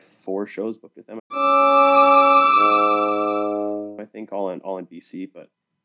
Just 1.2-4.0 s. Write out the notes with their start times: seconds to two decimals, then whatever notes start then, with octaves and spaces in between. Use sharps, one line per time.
1.35 C#4 D6 E6
2.56 G#2